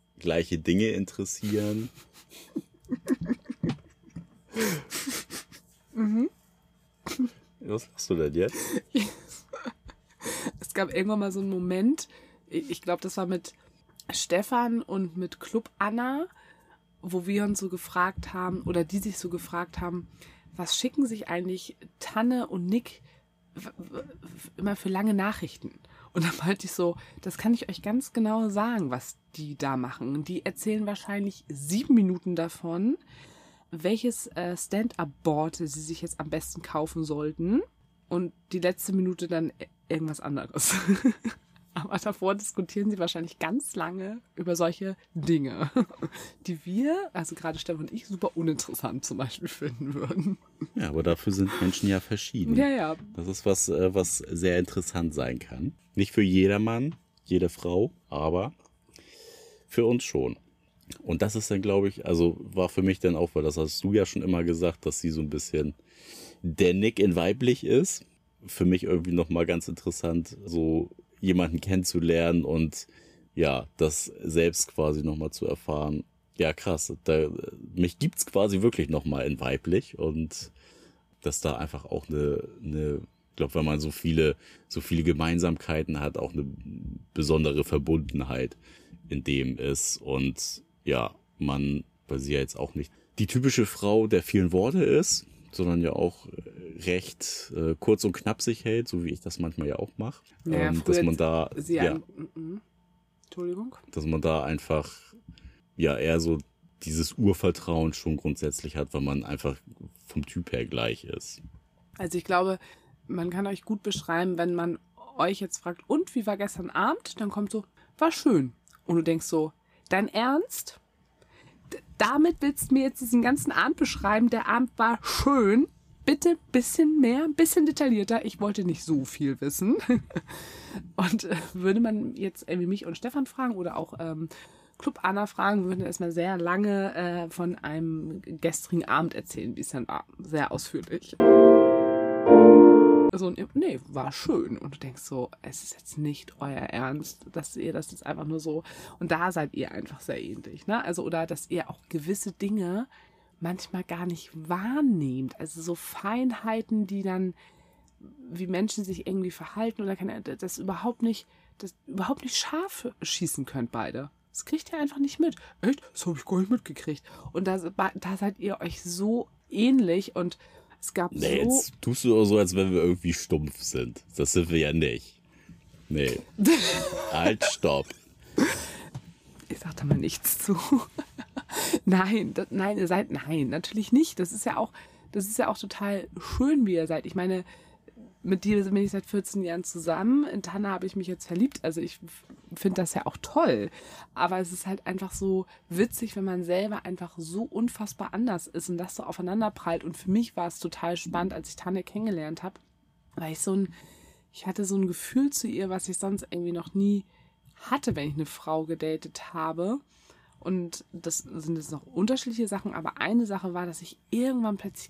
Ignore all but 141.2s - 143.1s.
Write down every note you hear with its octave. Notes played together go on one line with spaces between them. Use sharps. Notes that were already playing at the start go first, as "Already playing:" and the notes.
Already playing: A#3 E4 G4 C5
A3 D4 F4 A#4